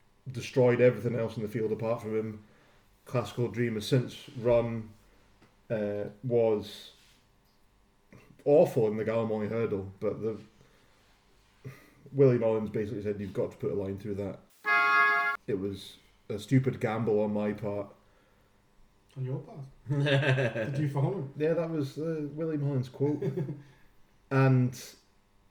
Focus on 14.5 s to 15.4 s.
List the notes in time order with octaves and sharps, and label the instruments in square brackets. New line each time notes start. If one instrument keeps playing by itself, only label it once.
[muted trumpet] G#4 [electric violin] F5 C#6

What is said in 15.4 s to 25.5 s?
It was a stupid gamble on my part. On your part. Did you follow him? Yeah, that was uh, Willie Mullins' quote. and